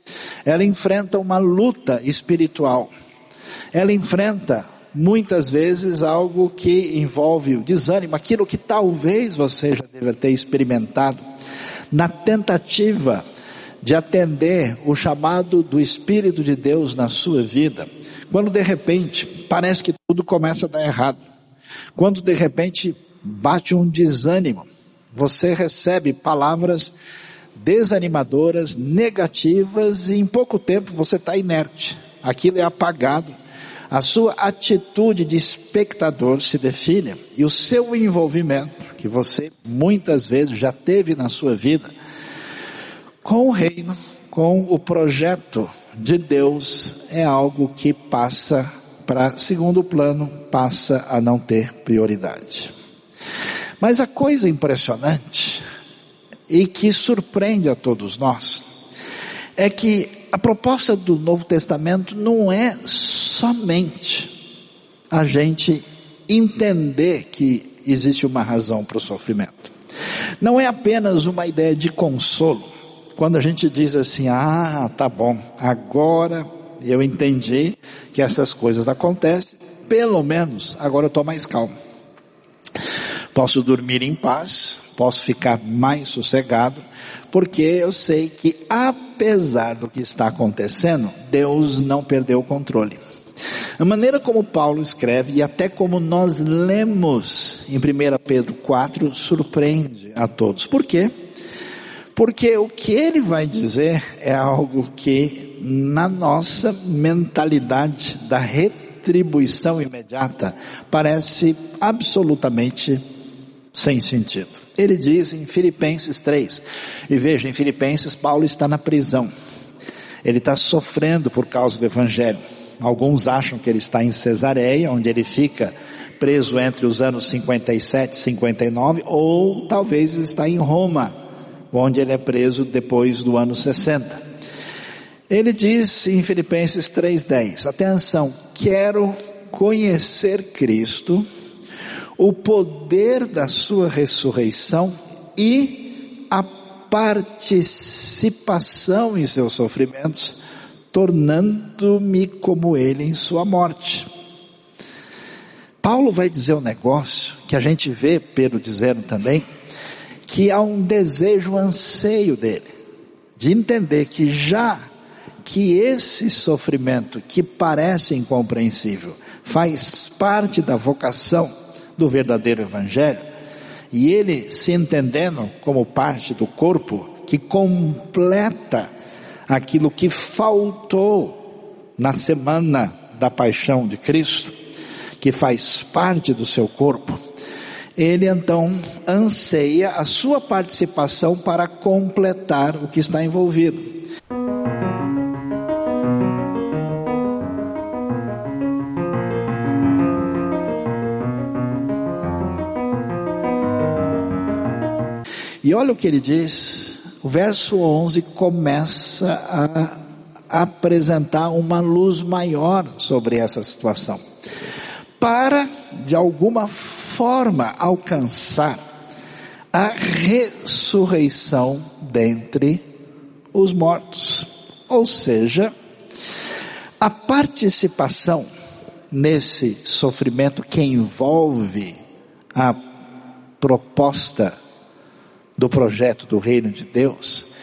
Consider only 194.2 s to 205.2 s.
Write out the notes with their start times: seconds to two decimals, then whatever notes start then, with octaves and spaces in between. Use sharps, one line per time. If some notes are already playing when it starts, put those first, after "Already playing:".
194.30 B3
194.47 G#3
194.65 A#2
194.82 F#3
195.00 C#3
195.17 C#4
195.34 C#3
195.51 G#3
195.69 D#4
195.86 B3
196.03 B2
196.21 F#3
196.38 C#4
196.55 A#3
196.72 D#3
196.89 D#3
197.06 B3
197.24 G#3
197.41 F#2
197.58 G#3
197.75 D#4
197.93 B3
198.10 A#2
198.28 G#3
198.45 C#3
198.61 C#4
198.79 C#3
198.97 F3
199.13 A#2
199.30 A#3
199.48 A#2
199.65 C#3
199.82 F#2
199.99 F3
200.17 F#2
200.34 F3
200.52 D#4
200.68 A#3
200.86 A#2
201.02 A#3
201.20 B2
201.38 C#4
201.55 B2
201.72 C#3
201.89 G#3
202.06 F3
202.23 F2
202.41 F#3
202.58 D#4
202.76 B3
202.92 A#2
203.09 F3
203.26 D#4
203.44 B3
203.62 G#2
203.79 D#3
203.96 F#2
204.13 A#3
204.31 F#2
204.48 G#3
204.65 A#2
204.82 D#4
204.99 A#2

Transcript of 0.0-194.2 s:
Ela enfrenta uma luta espiritual. Ela enfrenta muitas vezes algo que envolve o desânimo, aquilo que talvez você já deva ter experimentado na tentativa de atender o chamado do Espírito de Deus na sua vida, quando de repente parece que tudo começa a dar errado, quando de repente bate um desânimo, você recebe palavras desanimadoras, negativas e em pouco tempo você está inerte, aquilo é apagado, a sua atitude de espectador se define e o seu envolvimento, que você muitas vezes já teve na sua vida, com o reino, com o projeto de Deus, é algo que passa para segundo plano, passa a não ter prioridade. Mas a coisa impressionante e que surpreende a todos nós é que a proposta do Novo Testamento não é somente a gente entender que existe uma razão para o sofrimento. Não é apenas uma ideia de consolo quando a gente diz assim, ah, tá bom, agora eu entendi que essas coisas acontecem, pelo menos agora eu estou mais calmo. Posso dormir em paz, posso ficar mais sossegado, porque eu sei que apesar do que está acontecendo, Deus não perdeu o controle. A maneira como Paulo escreve e até como nós lemos em 1 Pedro 4 surpreende a todos. Por quê? Porque o que ele vai dizer é algo que na nossa mentalidade da retribuição imediata parece absolutamente sem sentido. Ele diz em Filipenses 3, e veja, em Filipenses Paulo está na prisão. Ele está sofrendo por causa do evangelho. Alguns acham que ele está em Cesareia, onde ele fica preso entre os anos 57 e 59, ou talvez ele está em Roma, onde ele é preso depois do ano 60. Ele diz em Filipenses 3:10, atenção, quero conhecer Cristo, o poder da sua ressurreição e a participação em seus sofrimentos, tornando-me como ele em sua morte. Paulo vai dizer um negócio que a gente vê Pedro dizendo também, que há um desejo, um anseio dele, de entender que já que esse sofrimento que parece incompreensível faz parte da vocação do verdadeiro evangelho, e ele se entendendo como parte do corpo que completa aquilo que faltou na semana da paixão de Cristo, que faz parte do seu corpo, ele então anseia a sua participação para completar o que está envolvido.